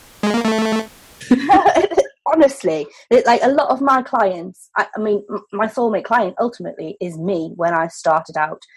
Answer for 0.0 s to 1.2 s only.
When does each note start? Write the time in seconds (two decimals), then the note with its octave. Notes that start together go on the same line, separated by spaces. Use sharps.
0.23 G#3
0.34 A#3
0.45 A3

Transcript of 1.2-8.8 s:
Lot, honestly, it, like a lot of my clients. I, I mean, my soulmate client ultimately is me. When I started out,